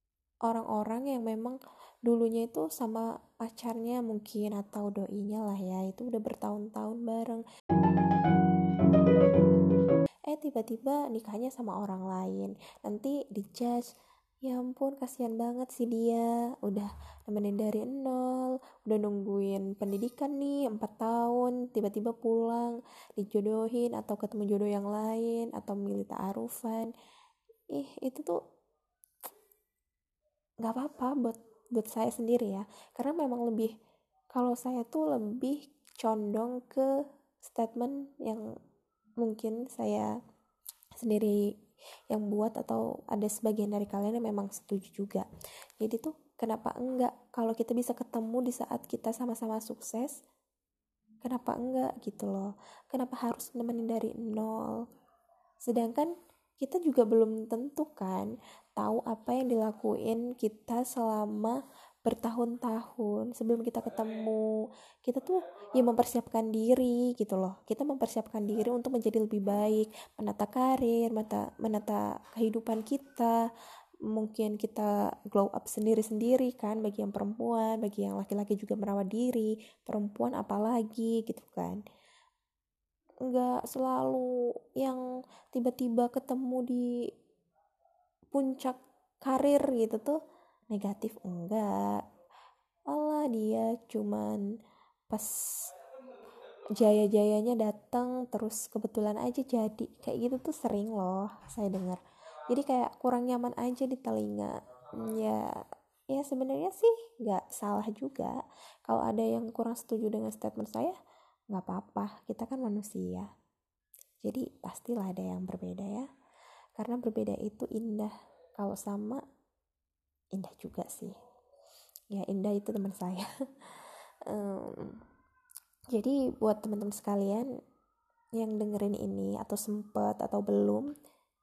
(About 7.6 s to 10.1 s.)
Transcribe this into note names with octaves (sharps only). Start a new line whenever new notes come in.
F#2 E3 G#5
A5
G#5
G#5
F#2 E3 F#5
F#2 C#3 E3 E5
D#5
B4
D#5
C#5
F#2 C#3 E3 B4
B4
C#3 E3 C#5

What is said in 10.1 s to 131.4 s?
Eh tiba-tiba nikahnya sama orang lain. Nanti dijudge ya ampun kasihan banget sih dia. Udah nemenin dari nol udah nungguin pendidikan nih empat tahun tiba-tiba pulang dijodohin atau ketemu jodoh yang lain atau milih ta'arufan. Ih itu tuh nggak apa-apa buat buat saya sendiri ya. Karena memang lebih kalau saya tuh lebih condong ke statement yang mungkin saya sendiri yang buat atau ada sebagian dari kalian yang memang setuju juga. Jadi tuh kenapa enggak? Kalau kita bisa ketemu di saat kita sama-sama sukses kenapa enggak gitu loh? Kenapa harus nemenin dari nol? Sedangkan kita juga belum tentu kan tahu apa yang dilakuin kita selama bertahun-tahun sebelum kita ketemu. Kita tuh ya mempersiapkan diri gitu loh. Kita mempersiapkan diri untuk menjadi lebih baik menata karir menata menata kehidupan kita. Mungkin kita glow up sendiri-sendiri kan bagi yang perempuan, bagi yang laki-laki juga merawat diri, perempuan apalagi gitu kan. Enggak selalu yang tiba-tiba ketemu di puncak karir gitu tuh negatif? Enggak. Allah dia cuman pas jaya-jayanya datang terus kebetulan aja jadi. Kayak gitu tuh sering loh saya dengar. Jadi kayak kurang nyaman aja di telinga. Ya ya sebenarnya sih nggak salah juga. Kalau ada yang kurang setuju dengan statement saya nggak apa-apa. Kita kan manusia. Jadi pastilah ada yang berbeda ya. Karena berbeda itu indah. Kalau sama indah juga sih. Ya indah itu teman saya. Um, jadi buat teman-teman sekalian yang dengerin ini atau sempet atau belum